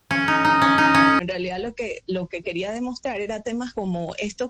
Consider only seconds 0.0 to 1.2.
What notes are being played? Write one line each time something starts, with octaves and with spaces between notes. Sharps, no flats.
C#4
D#4
D#4
C#4
D#4
C#4